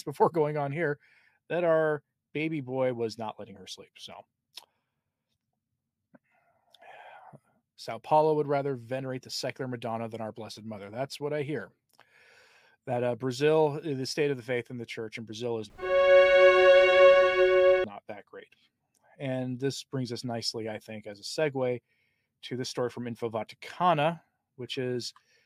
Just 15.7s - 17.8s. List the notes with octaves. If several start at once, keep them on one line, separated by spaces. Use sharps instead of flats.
F#4 C#5